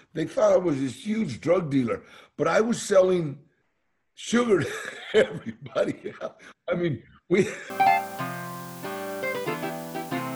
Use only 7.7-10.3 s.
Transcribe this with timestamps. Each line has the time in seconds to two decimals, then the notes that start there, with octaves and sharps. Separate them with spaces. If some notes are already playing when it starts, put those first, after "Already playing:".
Already playing: A2 G3 C4
7.80 G5
7.86 F5 A5
8.19 C3 F3
8.83 A2 G3 D4
9.23 C5
9.35 B4
9.46 E3 B3 D4 F4 A4
9.62 E4 G4
9.95 E4 G4
10.11 C3 E3 A3 C4 F4